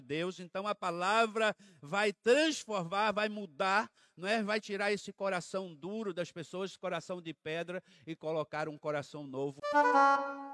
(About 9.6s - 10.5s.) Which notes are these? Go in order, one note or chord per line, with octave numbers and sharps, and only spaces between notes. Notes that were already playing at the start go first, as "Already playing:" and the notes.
D5
D4
B4
C#4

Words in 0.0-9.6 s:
Deus. Então a palavra vai transformar, vai mudar, não é? Vai tirar esse coração duro das pessoas, coração de pedra e colocar um coração novo,